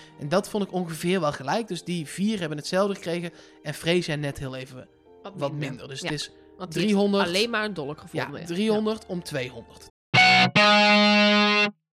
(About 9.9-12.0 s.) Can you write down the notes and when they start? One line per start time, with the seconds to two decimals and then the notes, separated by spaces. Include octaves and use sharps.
10.15 B1 F#5
10.57 G#3